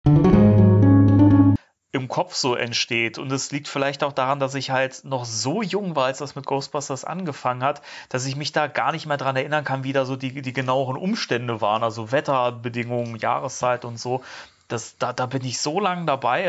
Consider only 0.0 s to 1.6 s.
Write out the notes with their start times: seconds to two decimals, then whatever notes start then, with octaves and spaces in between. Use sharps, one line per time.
0.06 D3
0.16 E3
0.24 F#3
0.33 G#2 G#3
0.58 F#3
0.82 C#4
1.08 C#4
1.19 D4
1.30 C#4